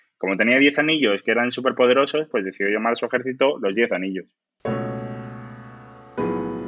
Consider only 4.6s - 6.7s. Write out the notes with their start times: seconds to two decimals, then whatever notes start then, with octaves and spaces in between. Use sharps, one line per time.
4.65 C#2 B2 A3 A4 C#5
6.17 B1 A2 F3 G#3 B3 G#4 B4